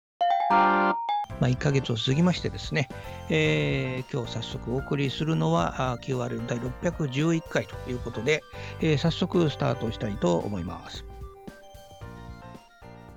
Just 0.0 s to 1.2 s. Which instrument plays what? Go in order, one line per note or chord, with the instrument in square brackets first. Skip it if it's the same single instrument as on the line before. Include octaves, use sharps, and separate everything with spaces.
[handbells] F5
G5
G#5
[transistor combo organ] G3 D4 F4 C5 [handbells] A#5
[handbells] G#5